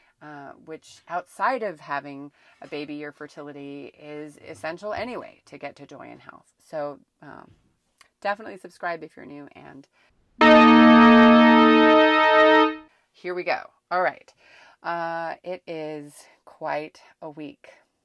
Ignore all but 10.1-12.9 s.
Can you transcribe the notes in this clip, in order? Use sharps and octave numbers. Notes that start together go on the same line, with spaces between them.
A#3 D#4 A4 D#5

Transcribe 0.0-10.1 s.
Uh, which outside of having a baby or fertility is essential anyway to get to joy and health. So um, definitely subscribe if you're new. And